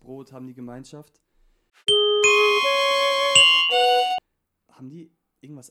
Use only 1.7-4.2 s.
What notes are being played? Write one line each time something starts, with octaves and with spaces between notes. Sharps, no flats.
G#4 G7
C6 C#6 D#7
C#5
F7 F#7
B4 F#5